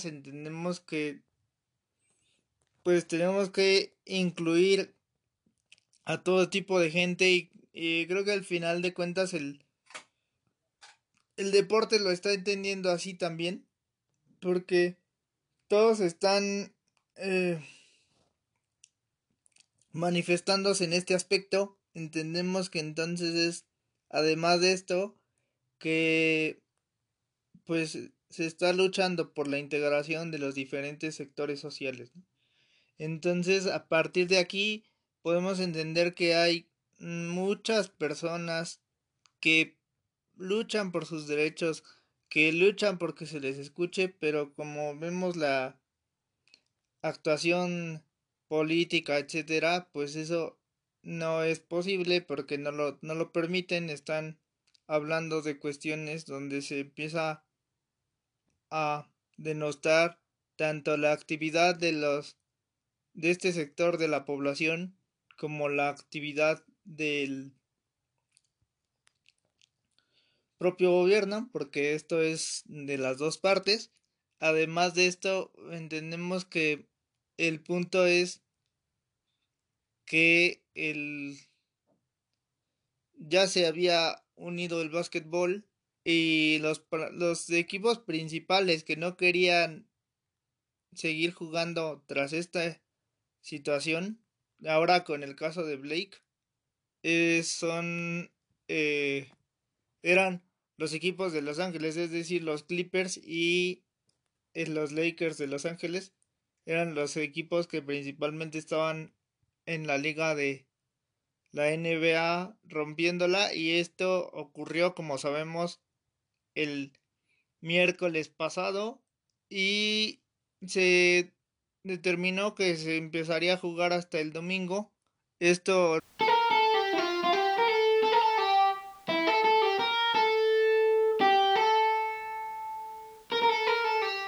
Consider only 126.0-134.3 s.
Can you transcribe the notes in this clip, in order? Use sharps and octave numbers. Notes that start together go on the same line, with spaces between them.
A4
A#4
A4
G4
E4
F4
F4
G4
A#4
A4
A4
A#4
A4
G4
E4
A4
A4
G4
A#4
A4
G4
A4
A#4
A#4
A4
A#4
A4
G4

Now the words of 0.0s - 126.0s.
entendemos que pues tenemos que incluir a todo tipo de gente y creo que al final de cuentas el, el deporte lo está entendiendo así también. Porque todos están eh, manifestándose en este aspecto. Entendemos que entonces es, además de esto, que pues se está luchando por la integración de los diferentes sectores sociales. Entonces, a partir de aquí, podemos entender que hay muchas personas que luchan por sus derechos, que luchan porque se les escuche, pero como vemos la actuación política, etcétera, pues eso no es posible porque no lo, no lo permiten, están hablando de cuestiones donde se empieza a denostar tanto la actividad de los de este sector de la población como la actividad del propio gobierno, porque esto es de las dos partes. Además de esto, entendemos que el punto es que el ya se había unido el básquetbol y los, los equipos principales que no querían seguir jugando tras esta situación, ahora con el caso de Blake, eh, son eh, eran los equipos de Los Ángeles, es decir, los Clippers y eh, los Lakers de Los Ángeles eran los equipos que principalmente estaban en la liga de la NBA rompiéndola y esto ocurrió como sabemos el miércoles pasado y se determinó que se empezaría a jugar hasta el domingo. Esto